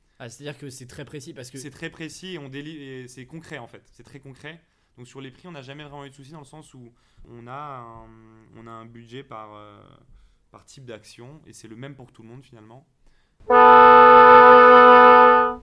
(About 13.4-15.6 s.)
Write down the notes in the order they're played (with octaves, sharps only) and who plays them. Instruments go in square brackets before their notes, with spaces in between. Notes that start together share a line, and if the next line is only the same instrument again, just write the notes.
[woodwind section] B3 A4